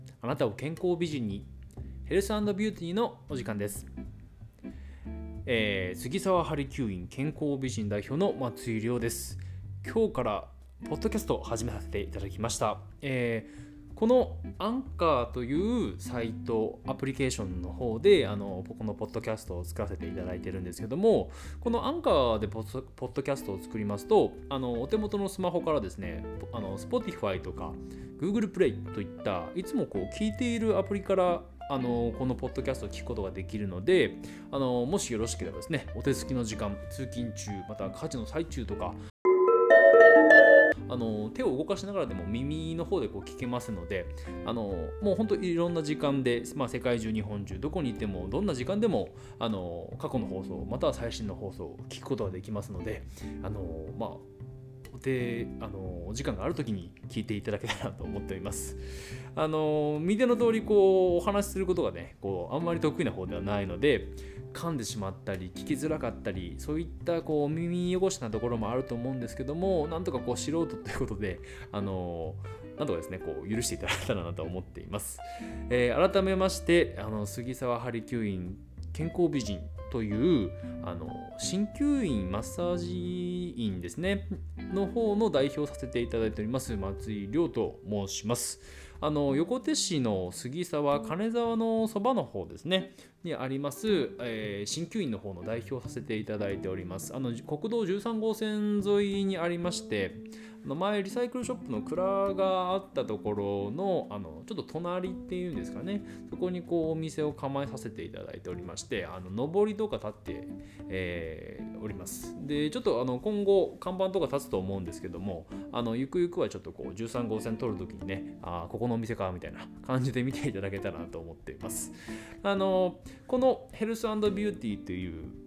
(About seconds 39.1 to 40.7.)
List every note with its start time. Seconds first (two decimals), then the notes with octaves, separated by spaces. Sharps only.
39.25 F#4
39.48 A#4
39.70 C#5 E5
39.93 A#4
40.00 E5
40.16 D#4
40.30 D#5
40.38 C#5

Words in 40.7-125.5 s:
あの手を動かしながらでも耳の方でこう聞けますのであのもう本当にいろんな時間で、まあ、世界中日本中どこにいてもどんな時間でもあの過去の放送または最新の放送を聞くことができますのであのまあであのお時間がある時に聞いていただけたらと思っております。あの見ての通りこうお話しすることがねこうあんまり得意な方ではないので噛んでしまったり聞きづらかったりそういったこう耳汚しなところもあると思うんですけどもなんとかこう素人ということであのなんとかですねこう許していただけたらなと思っています。えー、改めましてあの杉沢ハリキューイン健康美人というあの鍼灸院マッサージ院ですね。の方の代表させていただいております松井亮と申します。あの横手市の杉沢金沢のそばの方ですね。にあります、えー、鍼灸院の方の代表させていただいております。あの国道13号線沿いにありまして 前リサイクルショップの蔵があったところのあのちょっと隣っていうんですかね。そこにこうお店を構えさせていただいておりましてあの上りとか立って、えー、おります。でちょっとあの今後看板とか立つと思うんですけどもあのゆくゆくはちょっとこう13号線通るときにねあここのお店かみたいな感じで見ていただけたらなと思っています。あのこのヘルスビューティーという、